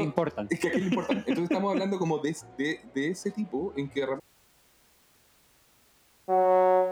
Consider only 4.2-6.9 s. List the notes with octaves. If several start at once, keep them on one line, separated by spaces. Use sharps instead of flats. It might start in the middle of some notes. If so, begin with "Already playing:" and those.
F#3